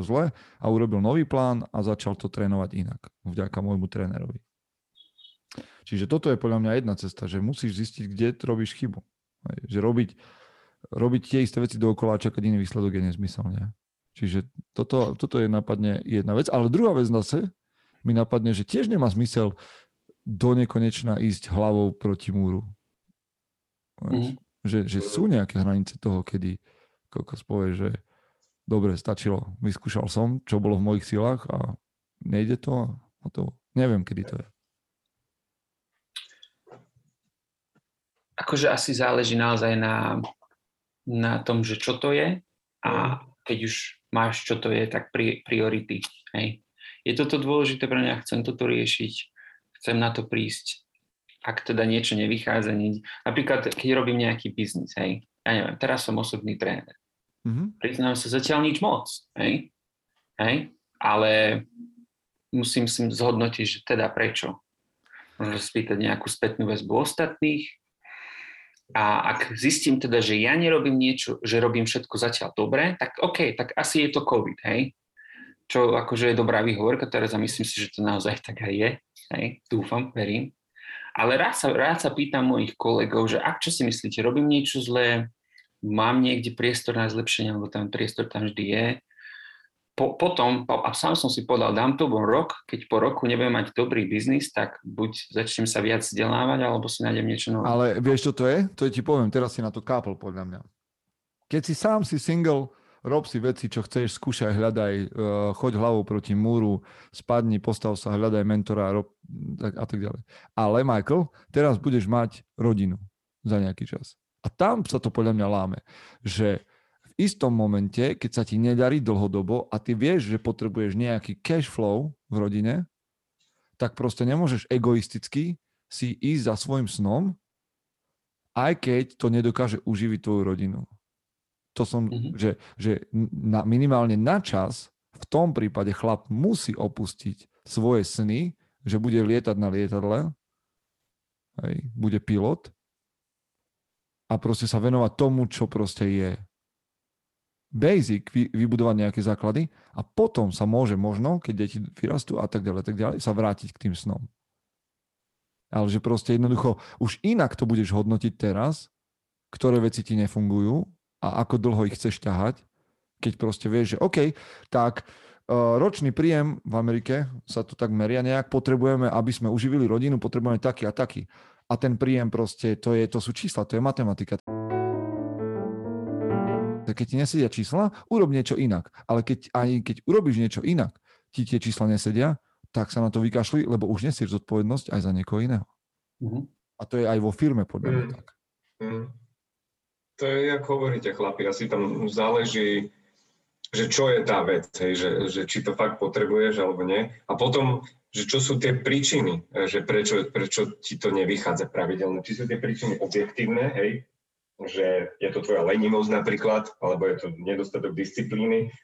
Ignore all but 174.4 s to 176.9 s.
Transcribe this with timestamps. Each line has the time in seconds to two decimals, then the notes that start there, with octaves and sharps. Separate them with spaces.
174.47 A2
174.70 A2 F#4
174.93 A2 D#4
175.12 D#4
175.16 A2 D4
175.38 A2 A3
175.55 G3
175.61 A2 A3
175.84 A2 A#3
176.07 A2 D4
176.21 A3
176.30 A#2 G3
176.47 G3
176.53 A#2 A3